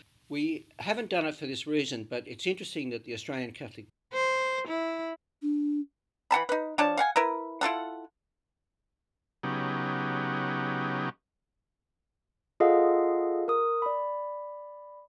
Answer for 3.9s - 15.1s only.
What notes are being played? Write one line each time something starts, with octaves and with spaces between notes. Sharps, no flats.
C5
E4
D4
E3 F#5 A5 B5
D#4 B4
F3 D4 C#5 A5
F5 F#5 G#5
E4 A#4 B4
E4 F4 A4 F#5
C#3 F#3 B3 D#4 G4
F4 G#4 A4 D#5 F5 F#5
A#4 D#6
D5 B5